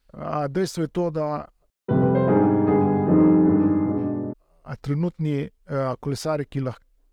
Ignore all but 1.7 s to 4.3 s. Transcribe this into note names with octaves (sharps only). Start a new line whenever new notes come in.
F2 C3 G3 B4
B4
C5
G#2 G3 B3 D4 G#4
G2 D3 G3 B3 G#4
F2 D#3 G3 C4 D#4
G2 D#3 G#3 D4
B2 G#3 D4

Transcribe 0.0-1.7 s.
Dejstvo je to, da